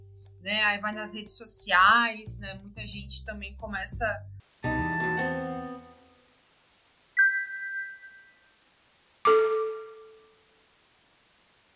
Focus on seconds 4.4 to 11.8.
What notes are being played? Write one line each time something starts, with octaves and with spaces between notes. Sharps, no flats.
C2 B2 G3 D#4 A5
E2
D#2 B2
B3 C4 F#5
G6 B6
A4 D6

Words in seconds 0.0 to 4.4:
né? Aí vai nas redes sociais, né? Muita gente também começa